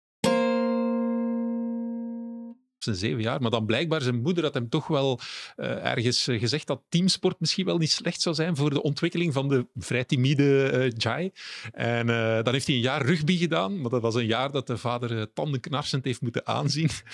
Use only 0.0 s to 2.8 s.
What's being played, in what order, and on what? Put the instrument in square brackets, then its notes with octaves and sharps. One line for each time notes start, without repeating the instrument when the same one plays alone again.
[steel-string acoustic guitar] A#3 C5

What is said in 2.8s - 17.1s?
zijn zeven jaar. Maar dan blijkbaar zijn moeder had hem toch wel uh, ergens gezegd dat teamsport misschien wel niet slecht zou zijn voor de ontwikkeling van de vrij timide Jai. En dan heeft hij een jaar rugby gedaan. Maar dat was een jaar dat de vader tandenknarsend heeft moeten aanzien.